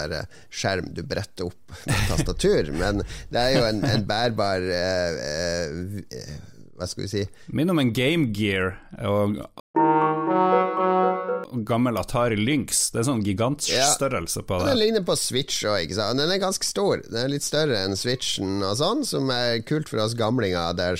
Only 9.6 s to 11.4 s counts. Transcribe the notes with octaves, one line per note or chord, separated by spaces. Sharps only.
D#3 E4
C#6
F#3 E4
B4
F#3 C#6
B4
B4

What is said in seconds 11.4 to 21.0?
gammel Atari Lynx. Det er sånn gigantstørrelse på det. Den ligner på Switch òg, ikke sant. Den er ganske stor. Den er litt større enn Switchen og sånn, som er kult for oss gamlinger der